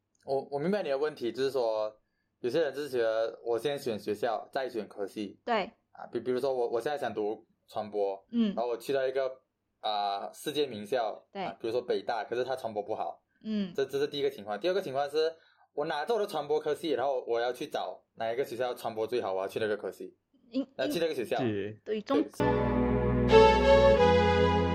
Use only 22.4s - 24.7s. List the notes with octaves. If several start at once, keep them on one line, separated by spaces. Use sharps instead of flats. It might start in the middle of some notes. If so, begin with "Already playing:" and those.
Already playing: B1 B2 G#3 D4
A4 C#5
A4 C#5
F2 F3 G#3 G#4 B4